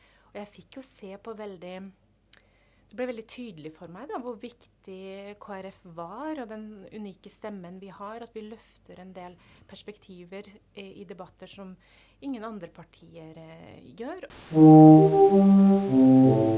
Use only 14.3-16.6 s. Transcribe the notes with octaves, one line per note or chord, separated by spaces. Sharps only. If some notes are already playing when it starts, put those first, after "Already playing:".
D#3
G4
G3
C3
A2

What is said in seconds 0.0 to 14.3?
Og jeg fikk jo se på veldig det ble veldig tydelig for meg da, hvor viktig KrF var, og den unike stemmen vi har. At vi løfter en del perspektiver i, i debatter som ingen andre partier eh, gjør.